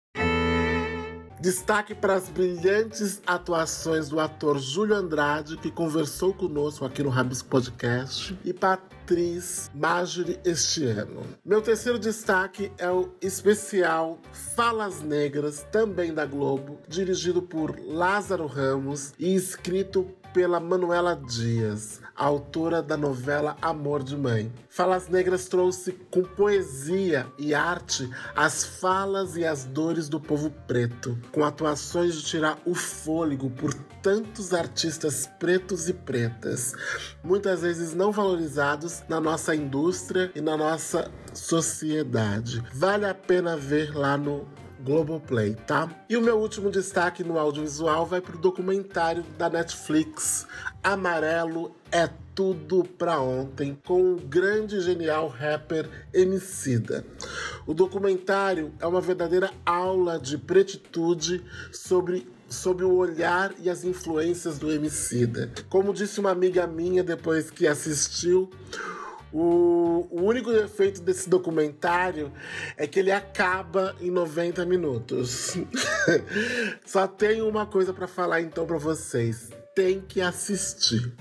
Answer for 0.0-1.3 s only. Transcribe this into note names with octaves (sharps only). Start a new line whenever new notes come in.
E2 A4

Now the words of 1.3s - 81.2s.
Destaque para as brilhantes atuações do ator Júlio Andrade, que conversou conosco aqui no Rabisco Podcast, e para atriz Marjorie este ano. Meu terceiro destaque é o especial Falas Negras, também da Globo, dirigido por Lázaro Ramos e escrito pela Manuela Dias, autora da novela Amor de Mãe. Falas Negras trouxe com poesia e arte as falas e as dores do povo preto, com atuações de tirar o fôlego por tantos artistas pretos e pretas, muitas vezes não valorizados na nossa indústria e na nossa sociedade. Vale a pena ver lá no Globoplay, tá? E o meu último destaque no audiovisual vai pro documentário da Netflix, Amarelo é tudo pra ontem, com o grande genial rapper Emicida. O documentário é uma verdadeira aula de pretitude sobre sobre o olhar e as influências do Emicida. Como disse uma amiga minha depois que assistiu, O, o único defeito desse documentário é que ele acaba em 90 minutos. Só tenho uma coisa para falar então para vocês tem que assistir.